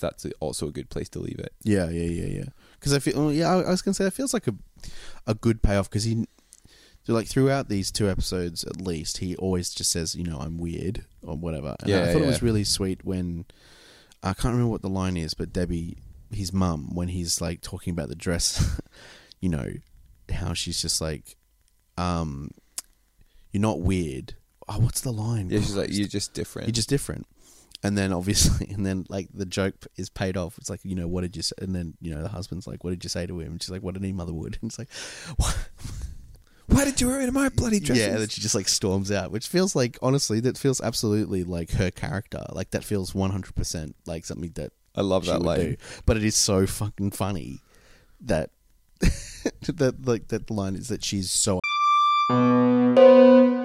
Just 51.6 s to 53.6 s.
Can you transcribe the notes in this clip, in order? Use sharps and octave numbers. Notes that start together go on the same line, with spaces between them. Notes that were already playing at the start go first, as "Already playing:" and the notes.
D6
B2
B3 C5